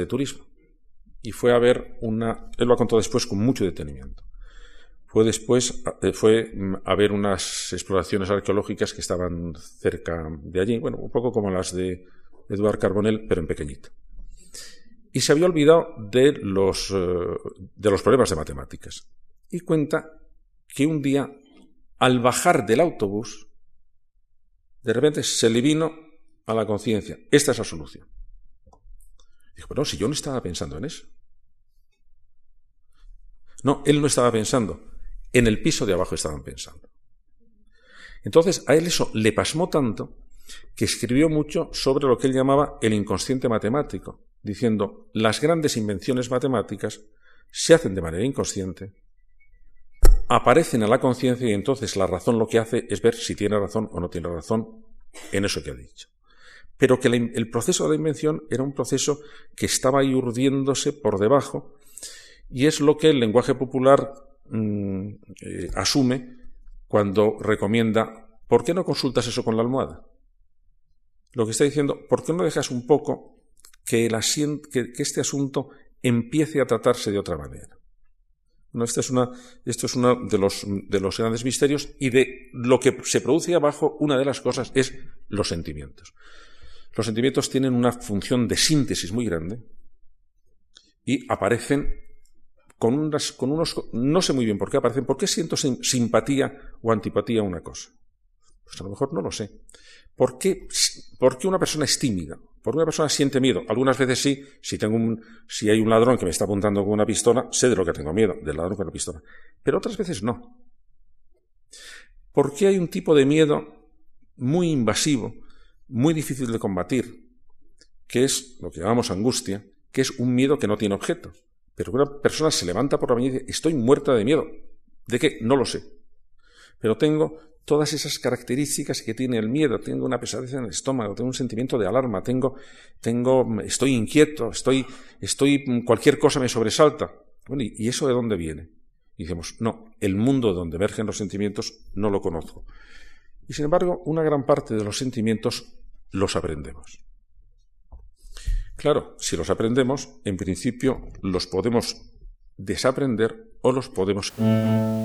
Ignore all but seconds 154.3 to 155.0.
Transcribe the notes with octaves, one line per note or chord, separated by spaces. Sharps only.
A2 A3